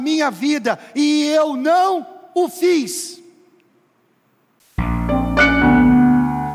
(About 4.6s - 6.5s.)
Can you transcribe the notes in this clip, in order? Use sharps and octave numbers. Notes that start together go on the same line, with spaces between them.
A#1
C4 D5
C#4 D5 F#6 C#7
D2 B3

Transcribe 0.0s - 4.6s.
minha vida, e eu não o fiz.